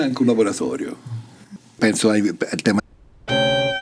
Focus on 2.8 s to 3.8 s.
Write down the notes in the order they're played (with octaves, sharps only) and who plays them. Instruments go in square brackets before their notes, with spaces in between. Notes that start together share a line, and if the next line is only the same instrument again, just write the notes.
[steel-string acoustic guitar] D2 C3 C#4 [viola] G5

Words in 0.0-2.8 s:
è anche un laboratorio. Penso ai- al tema